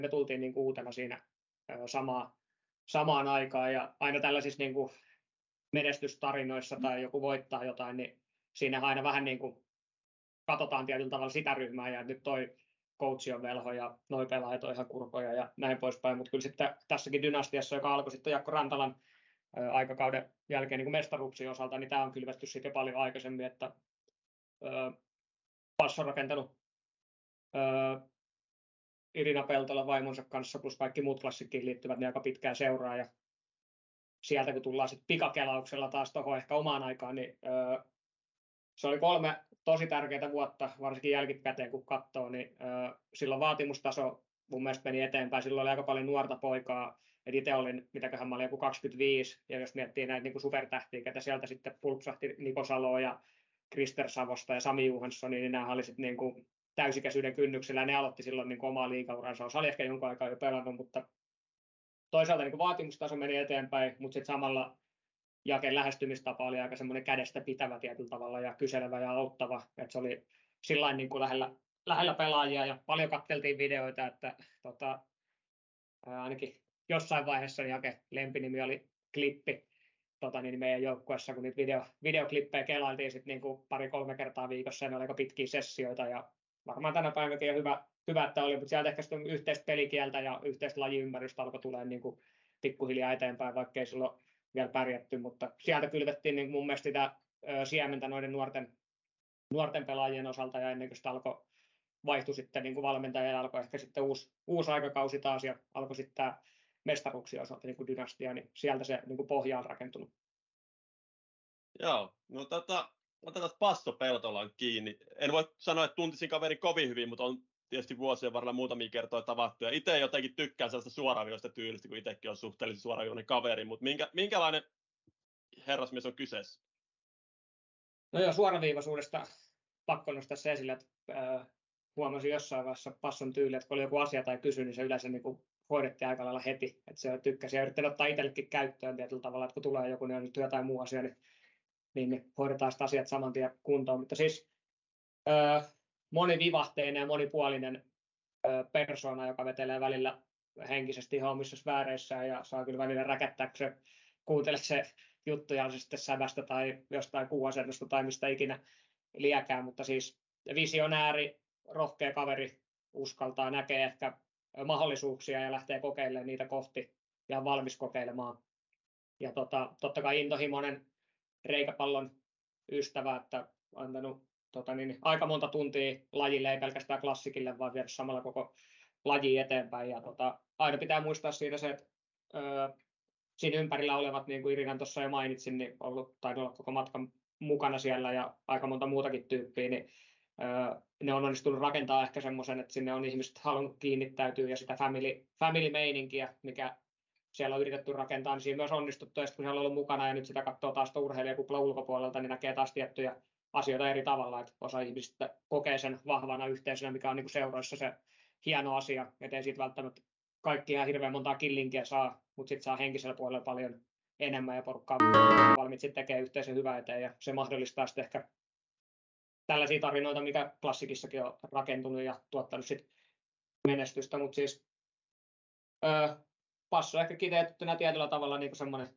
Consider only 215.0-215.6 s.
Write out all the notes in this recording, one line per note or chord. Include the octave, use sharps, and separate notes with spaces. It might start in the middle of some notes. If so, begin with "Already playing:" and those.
Already playing: A2 D#4
C#4
E4
D#4